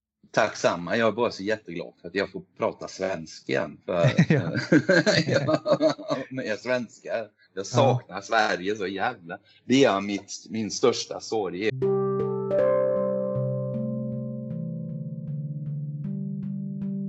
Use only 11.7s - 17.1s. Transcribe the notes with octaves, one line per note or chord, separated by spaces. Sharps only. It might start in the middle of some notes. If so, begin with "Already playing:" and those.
Already playing: C3
G3 G4
C3 A4
D5
G3 C5
G3
C3
A3
C3
E3
D3
D3
D3
G3
G3
G3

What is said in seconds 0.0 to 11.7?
Tack samma. Jag är bara så jätteglad för att jag får prata svenska igen. För, ja. med svenska. Jag saknar ja. Sverige så jävla. Det är mitt, min största sorg